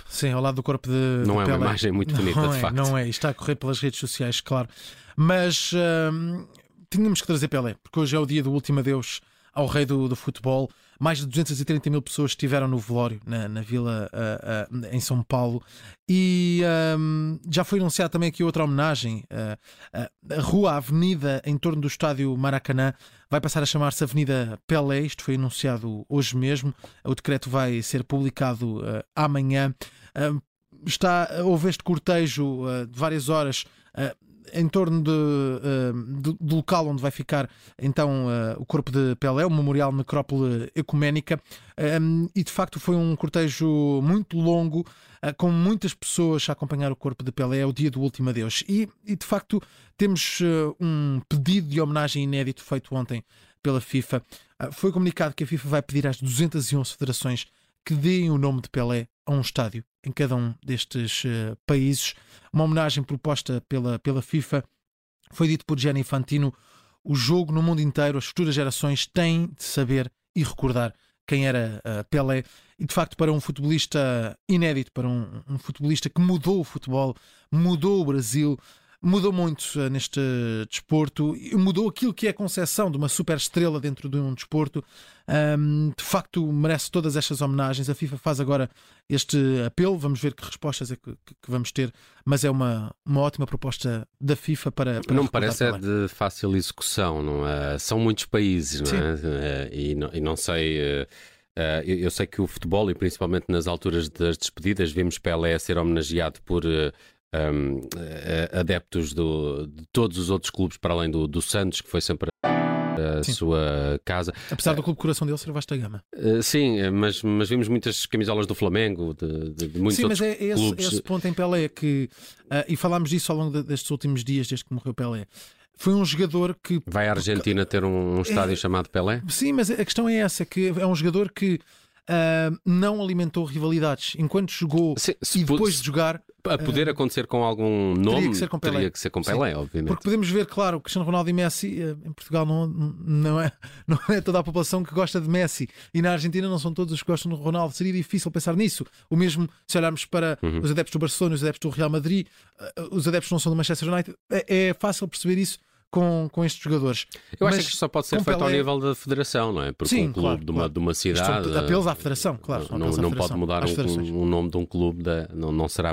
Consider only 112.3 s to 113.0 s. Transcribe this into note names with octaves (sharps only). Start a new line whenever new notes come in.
C3 E3 B3 D4 D5 F#5